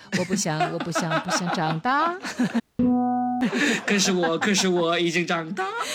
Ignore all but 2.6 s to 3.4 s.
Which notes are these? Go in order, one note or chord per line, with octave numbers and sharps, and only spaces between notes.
B3